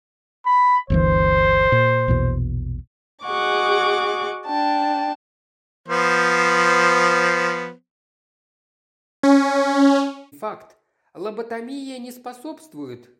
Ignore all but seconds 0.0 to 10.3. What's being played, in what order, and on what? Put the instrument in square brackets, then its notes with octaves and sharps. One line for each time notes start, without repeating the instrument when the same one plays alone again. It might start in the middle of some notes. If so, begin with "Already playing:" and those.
[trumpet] B5
[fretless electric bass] G1 D2 E3 [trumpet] C5
[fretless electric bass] A#2
A#1 E2 B2
[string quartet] F#4 G#4 D#5 F#5 C#6 D6
D4 G5 A5
[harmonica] F3 B3 C5
[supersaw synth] C#4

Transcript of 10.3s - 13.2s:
факт. Лоботомия не способствует